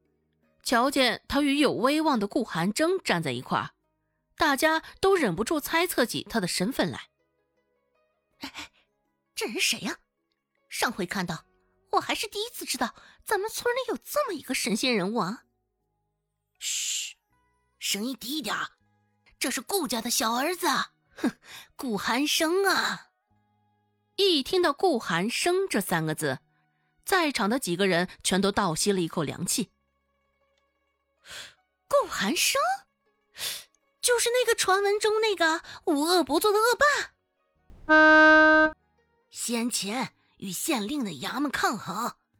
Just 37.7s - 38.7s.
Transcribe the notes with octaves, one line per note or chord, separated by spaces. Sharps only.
D#4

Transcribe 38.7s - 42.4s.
先前与县令的衙门抗衡，